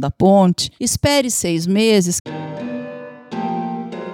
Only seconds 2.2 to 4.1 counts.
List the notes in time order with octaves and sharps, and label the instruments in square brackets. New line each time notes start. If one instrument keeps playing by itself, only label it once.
[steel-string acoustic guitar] G2 C3 D#3
D3 B3
F3 A3 A#3 G4
F#3 G#3 F4 C5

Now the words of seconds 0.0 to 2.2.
da ponte, espere seis meses